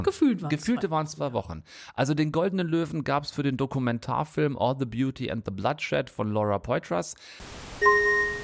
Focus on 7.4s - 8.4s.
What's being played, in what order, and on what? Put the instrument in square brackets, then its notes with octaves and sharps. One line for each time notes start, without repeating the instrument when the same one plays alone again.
[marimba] G#4 C6 [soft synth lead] A#6